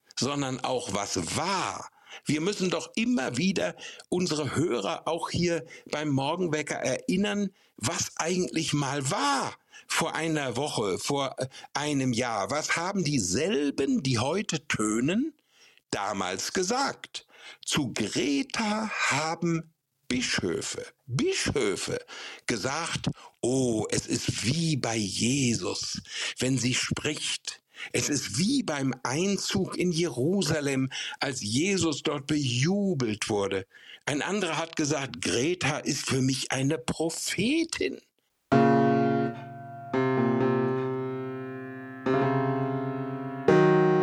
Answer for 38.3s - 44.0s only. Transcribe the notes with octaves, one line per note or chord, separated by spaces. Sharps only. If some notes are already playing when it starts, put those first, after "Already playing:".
A#2 C#3
C3
A#2
C3
C3
C#3
C3
D#3 F#3